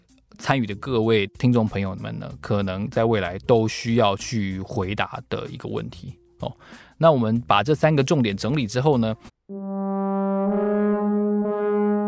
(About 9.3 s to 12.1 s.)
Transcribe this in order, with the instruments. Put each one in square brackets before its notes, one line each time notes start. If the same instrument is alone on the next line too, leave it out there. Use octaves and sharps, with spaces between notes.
[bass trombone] G3
G#3
G#3
G#3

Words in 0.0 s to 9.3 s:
参与的各位听众朋友们呢，可能在未来都需要去回答的一个问题哦。那我们把这三个重点整理之后呢，